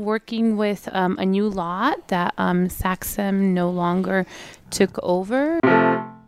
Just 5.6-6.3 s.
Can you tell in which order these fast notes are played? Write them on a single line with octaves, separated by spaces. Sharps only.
C3 F3 A3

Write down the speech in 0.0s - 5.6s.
working with um, a new lot that um, Saxum no longer took over,